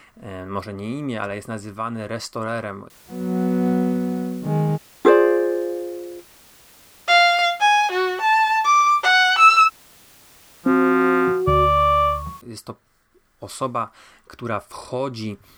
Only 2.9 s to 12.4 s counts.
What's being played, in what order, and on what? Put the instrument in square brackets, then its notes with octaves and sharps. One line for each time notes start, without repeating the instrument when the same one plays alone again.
[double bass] F#3 B3
D#3 G#3
[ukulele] F4 G#4 C5 D5
[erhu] F5
G#5
F#4
A5
D6
F#5
E6
[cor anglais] F3 [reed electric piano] C4 [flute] F#4
[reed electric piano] D2 [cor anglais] D5
[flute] C#6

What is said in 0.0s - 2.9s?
e, może nie imię, ale jest nazywany restorerem.